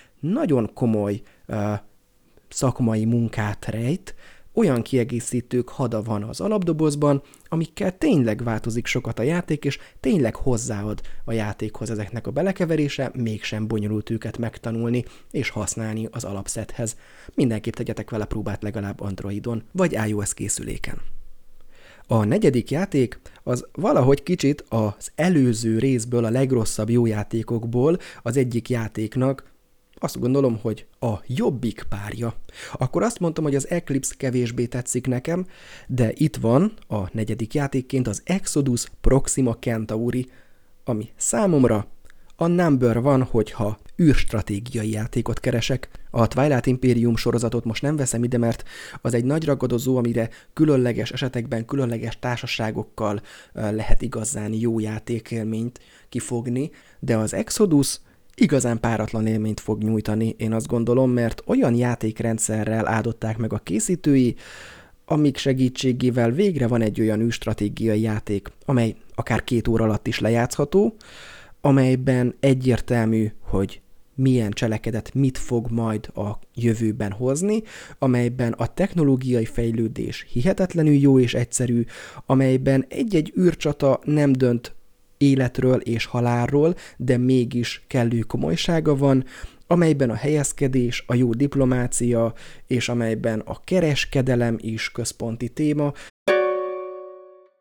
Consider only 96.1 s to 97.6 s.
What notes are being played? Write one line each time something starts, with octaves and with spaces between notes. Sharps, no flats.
F#4 C#5 D5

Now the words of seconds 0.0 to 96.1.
nagyon komoly uh, szakmai munkát rejt, olyan kiegészítők hada van az alapdobozban, amikkel tényleg változik sokat a játék, és tényleg hozzáad a játékhoz ezeknek a belekeverése, mégsem bonyolult őket megtanulni és használni az alapszethez. Mindenképp tegyetek vele próbát legalább Androidon vagy iOS készüléken. A negyedik játék az valahogy kicsit az előző részből, a legrosszabb jó játékokból az egyik játéknak azt gondolom, hogy a jobbik párja. Akkor azt mondtam, hogy az Eclipse kevésbé tetszik nekem, de itt van a negyedik játékként az Exodus Proxima Centauri, ami számomra a number van, hogyha űrstratégiai játékot keresek. A Twilight Imperium sorozatot most nem veszem ide, mert az egy nagy ragadozó, amire különleges esetekben, különleges társaságokkal lehet igazán jó játékélményt kifogni, de az Exodus igazán páratlan élményt fog nyújtani, én azt gondolom, mert olyan játékrendszerrel áldották meg a készítői, amik segítségével végre van egy olyan űrstratégiai játék, amely akár két óra alatt is lejátszható, amelyben egyértelmű, hogy milyen cselekedet mit fog majd a jövőben hozni, amelyben a technológiai fejlődés hihetetlenül jó és egyszerű, amelyben egy-egy űrcsata nem dönt életről és halálról, de mégis kellő komolysága van, amelyben a helyezkedés, a jó diplomácia, és amelyben a kereskedelem is központi téma,